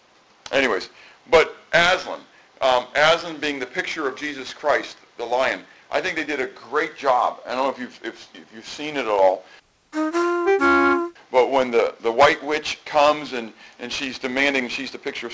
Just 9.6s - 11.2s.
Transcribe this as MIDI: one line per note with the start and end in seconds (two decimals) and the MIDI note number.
9.94 10.11 63
10.13 10.47 65
10.47 10.55 67
10.60 10.93 61
10.60 11.03 65